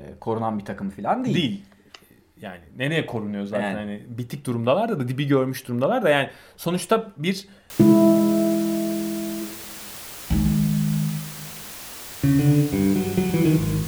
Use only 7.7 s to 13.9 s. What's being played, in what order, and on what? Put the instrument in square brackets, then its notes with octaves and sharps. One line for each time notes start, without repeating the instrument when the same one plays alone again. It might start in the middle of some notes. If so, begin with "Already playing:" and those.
[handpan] G#3 E4
[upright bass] D#3 G#3
[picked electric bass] C#3
D3
G2
F#3
F#3
E3
D#3
G#1